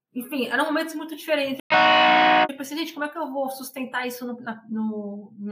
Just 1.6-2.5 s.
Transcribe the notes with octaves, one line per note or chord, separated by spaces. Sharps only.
D#4 F#4